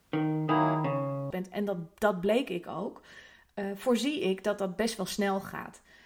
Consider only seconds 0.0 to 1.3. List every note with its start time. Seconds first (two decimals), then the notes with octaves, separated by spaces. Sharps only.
0.13 D#3
0.48 D#3 F#3 A#3 E4 G#4
0.84 C#3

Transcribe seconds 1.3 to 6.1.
bent. En dat, dat bleek ik ook. voorzie ik dat dat best wel snel gaat.